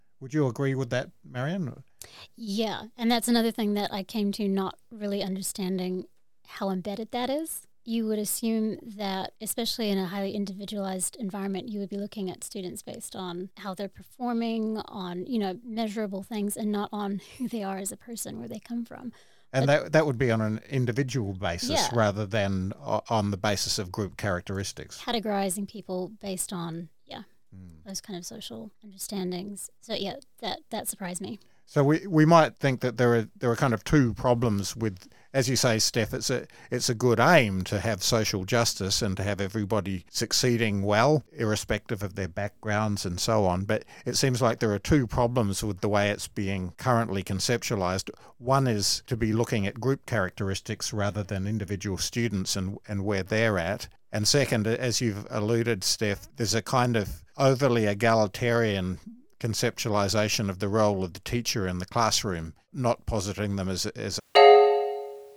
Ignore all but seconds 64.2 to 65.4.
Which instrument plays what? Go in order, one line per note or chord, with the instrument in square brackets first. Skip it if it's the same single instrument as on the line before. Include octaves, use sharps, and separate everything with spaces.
[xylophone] G#4 C#5 D#5 F5 F#5 A5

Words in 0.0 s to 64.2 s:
Would you agree with that, Maryanne? Yeah, and that's another thing that I came to not really understanding how embedded that is you would assume that, especially in a highly individualized environment, you would be looking at students based on how they're performing, on you know measurable things, and not on who they are as a person, where they come from. And but, that that would be on an individual basis yeah. rather than on the basis of group characteristics. Categorizing people based on yeah mm. those kind of social understandings. So yeah, that that surprised me. So we, we might think that there are there are kind of two problems with, as you say, Steph. It's a it's a good aim to have social justice and to have everybody succeeding well, irrespective of their backgrounds and so on. But it seems like there are two problems with the way it's being currently conceptualized. One is to be looking at group characteristics rather than individual students and, and where they're at. And second, as you've alluded, Steph, there's a kind of overly egalitarian conceptualization of the role of the teacher in the classroom, not positing them as, as